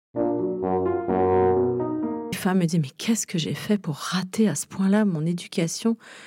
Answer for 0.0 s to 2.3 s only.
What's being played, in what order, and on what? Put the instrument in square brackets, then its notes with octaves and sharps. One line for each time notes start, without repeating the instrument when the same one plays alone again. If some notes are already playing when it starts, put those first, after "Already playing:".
[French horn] A#2 [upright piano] D4
[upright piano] F#3
[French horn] F#2 [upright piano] F#3
[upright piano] F4
[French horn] F#2 [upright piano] A#3
[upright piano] B2
B2
D#4
A#3